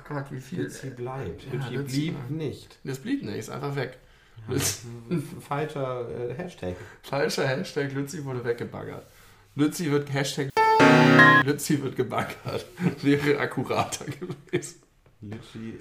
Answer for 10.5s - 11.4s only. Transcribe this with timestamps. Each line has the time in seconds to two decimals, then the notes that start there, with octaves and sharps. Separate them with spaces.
10.57 A4
10.79 B2 D#3 C#4
11.19 C6 G#6 A#6